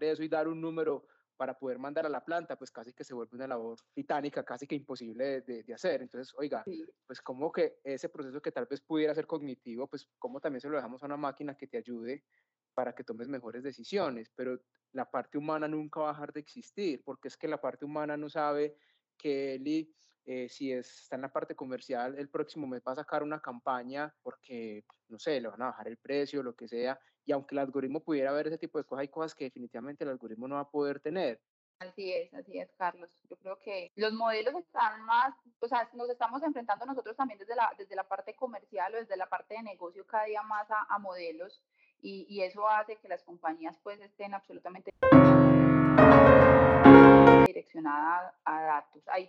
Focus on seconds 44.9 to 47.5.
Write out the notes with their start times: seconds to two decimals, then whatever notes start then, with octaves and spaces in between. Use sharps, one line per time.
45.03 C5
45.12 F2 C3 D#3 C#5
45.98 F1 D#2 C#3 D#5
46.12 C#5
46.26 C5
46.41 C5
46.84 C#2 C#3 G#3 C#4 F4 C5
46.94 A#4
47.03 C5
47.27 A#4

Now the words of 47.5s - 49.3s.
direccionadas a, a datos. Ahí